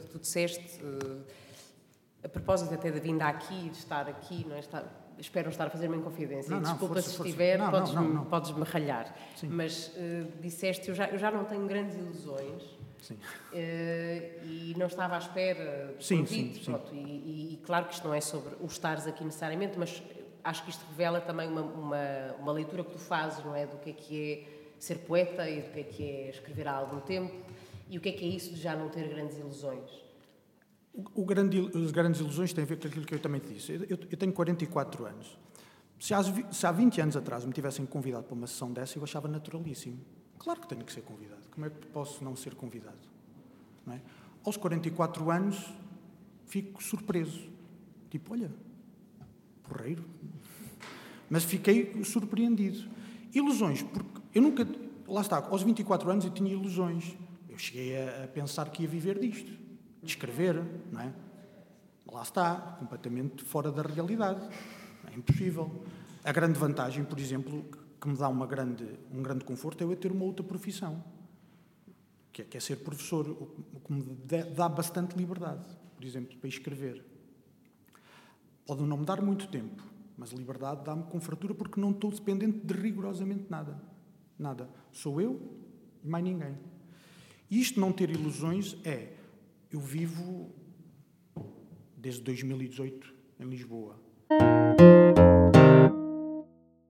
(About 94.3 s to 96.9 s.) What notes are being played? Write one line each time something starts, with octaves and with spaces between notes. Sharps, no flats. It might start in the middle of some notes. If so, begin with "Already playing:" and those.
Already playing: D#4
A#2
F3
F2
C3 D#3 G3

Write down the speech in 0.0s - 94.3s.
Tu disseste, a propósito até da vinda aqui, de estar aqui, não é? Estar, espero estar a fazer-me em confidência. Não, não, Desculpa força, se força. estiver, não, podes, ralhar. Sim. Mas disseste, eu já, eu já não tenho grandes ilusões. Sim. e não estava à espera do sim, convite, sim, pronto, sim. E, e, claro que isto não é sobre o estares aqui necessariamente, mas acho que isto revela também uma, uma, uma, leitura que tu fazes, não é? Do que é que é ser poeta e do que é que é escrever há algum tempo e o que é que é isso de já não ter grandes ilusões. O, o grande, as grandes ilusões têm a ver com aquilo que eu também te disse. Eu, eu, eu tenho 44 anos. Se há, se há 20 anos atrás me tivessem convidado para uma sessão dessa, eu achava naturalíssimo. Claro que tenho que ser convidado. Como é que posso não ser convidado? Não é? Aos 44 anos, fico surpreso. Tipo, olha, porreiro. Mas fiquei surpreendido. Ilusões, porque eu nunca. Lá está, aos 24 anos eu tinha ilusões. Eu cheguei a, a pensar que ia viver disto, de escrever, não é? Lá está, completamente fora da realidade. É impossível. A grande vantagem, por exemplo, que me dá uma grande, um grande conforto é eu ter uma outra profissão, que é, que é ser professor, o que me dá bastante liberdade, por exemplo, para escrever. Pode não me dar muito tempo, mas liberdade dá-me com fartura porque não estou dependente de rigorosamente nada. Nada. Sou eu e mais ninguém. E isto não ter ilusões é. Eu vivo desde 2018 em Lisboa.